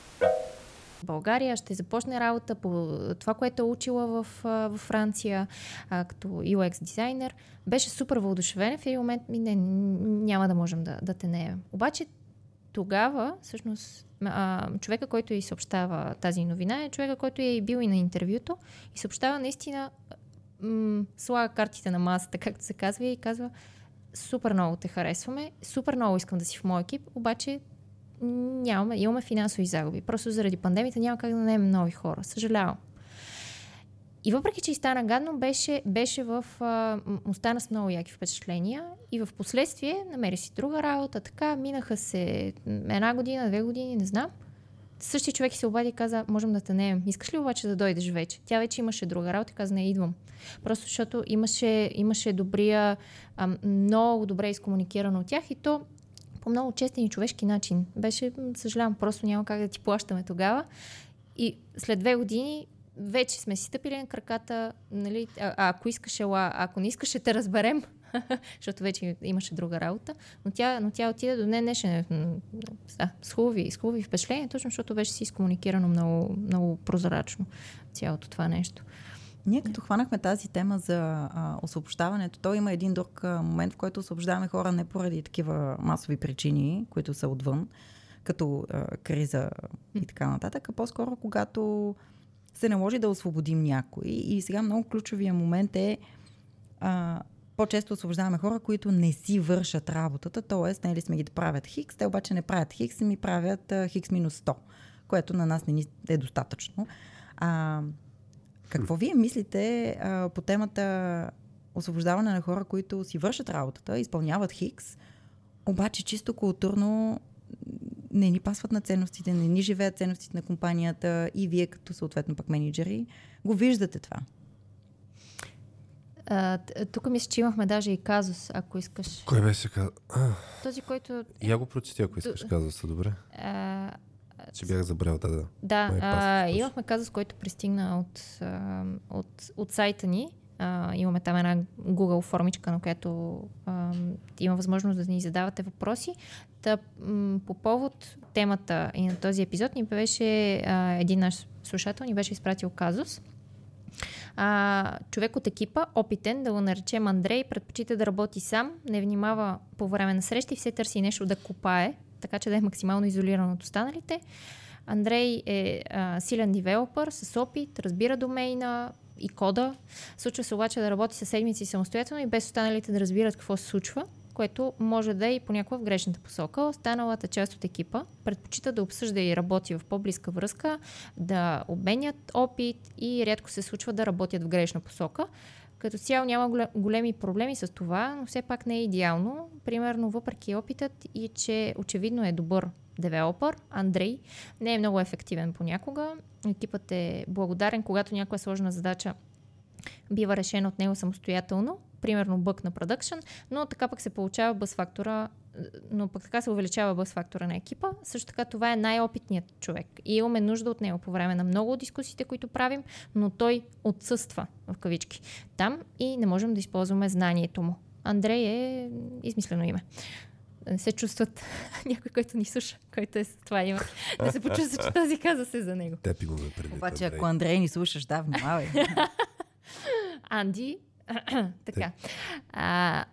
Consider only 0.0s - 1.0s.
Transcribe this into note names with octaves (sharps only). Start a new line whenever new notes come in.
B4 C5 D#5 E5 F#5